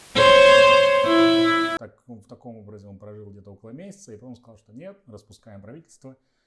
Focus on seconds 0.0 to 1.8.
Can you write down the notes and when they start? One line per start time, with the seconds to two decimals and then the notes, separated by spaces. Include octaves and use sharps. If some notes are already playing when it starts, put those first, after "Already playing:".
0.16 C5 C#5
1.06 E4